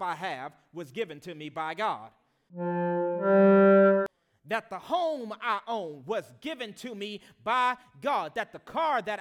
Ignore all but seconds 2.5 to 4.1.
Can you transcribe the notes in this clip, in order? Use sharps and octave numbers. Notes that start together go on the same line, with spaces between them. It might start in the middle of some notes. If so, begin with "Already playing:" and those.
F3
G3